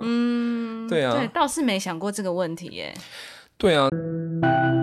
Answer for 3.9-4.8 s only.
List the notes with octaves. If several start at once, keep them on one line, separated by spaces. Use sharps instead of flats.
E3
C3 E4 G5 F#6